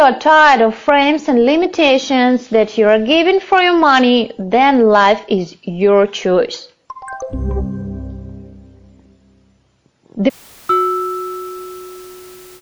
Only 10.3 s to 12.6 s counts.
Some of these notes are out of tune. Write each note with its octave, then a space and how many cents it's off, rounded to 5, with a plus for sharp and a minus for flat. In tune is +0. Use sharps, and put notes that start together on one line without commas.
F#4 -20 E6 +0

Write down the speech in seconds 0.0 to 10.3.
are tired of frames and limitations that you are given for your money, then life is your choice. The